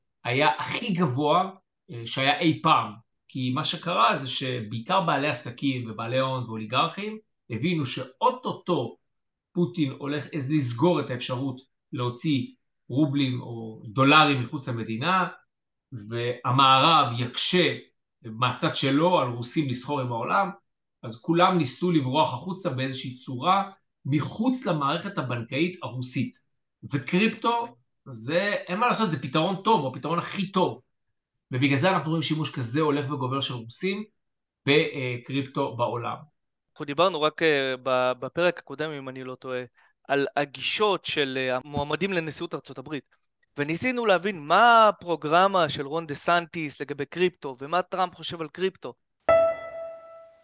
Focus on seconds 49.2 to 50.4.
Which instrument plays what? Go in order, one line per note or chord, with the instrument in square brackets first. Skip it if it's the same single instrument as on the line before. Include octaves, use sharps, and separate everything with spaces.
[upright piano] E5